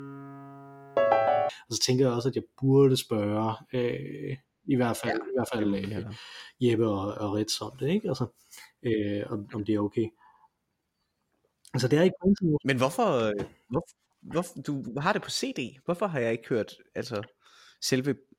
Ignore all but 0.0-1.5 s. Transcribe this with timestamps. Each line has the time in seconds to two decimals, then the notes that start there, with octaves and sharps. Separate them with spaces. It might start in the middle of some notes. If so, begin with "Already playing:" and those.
Already playing: C#3
0.97 C#5 E5
1.11 E5 G5
1.27 D5 F#5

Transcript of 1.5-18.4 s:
Og så tænker jeg også, at jeg burde spørge, øh, i hvert fald, ja, i hvert fald øh, Ja. Jeppe og, og Rits om det, ikke? Altså, øh, om, om det er okay. Altså, det er ikke på internettet. Men hvorfor, øh, hvor, du har det på CD, hvorfor har jeg ikke hørt altså, selve